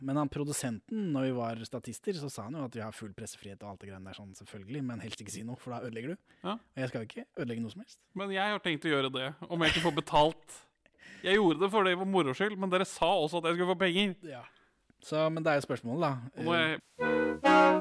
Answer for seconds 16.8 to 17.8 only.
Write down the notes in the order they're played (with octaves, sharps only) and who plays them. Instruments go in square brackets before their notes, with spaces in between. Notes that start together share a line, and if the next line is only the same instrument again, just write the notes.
[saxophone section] D#2 B4
[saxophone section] F#3 D#4 [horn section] C#4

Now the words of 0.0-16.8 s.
Men han produsenten, når vi var statister, så sa han jo at vi har full pressefrihet og alt det greiene der sånn, selvfølgelig, men helst ikke si noe, for da ødelegger du. Ja. Og jeg skal jo ikke ødelegge noe som helst. Men jeg har tenkt å gjøre det, om jeg ikke får betalt. Jeg gjorde det for det var moro skyld, men dere sa også at jeg skulle få penger. Ja. Så, men det er jo spørsmålet, da. Og nå er jeg